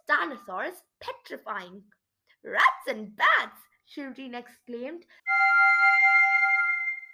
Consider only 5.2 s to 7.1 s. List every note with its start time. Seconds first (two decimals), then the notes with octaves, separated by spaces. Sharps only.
5.27 G5 F6 C7